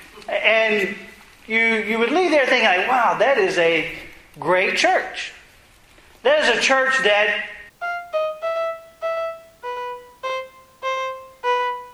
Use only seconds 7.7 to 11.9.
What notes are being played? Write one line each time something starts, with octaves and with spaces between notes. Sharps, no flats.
F5
D#5
E5
E5
B4
C5
C5
B4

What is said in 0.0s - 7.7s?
And you, you would leave there thinking, like, wow, that is a great church. That is a church that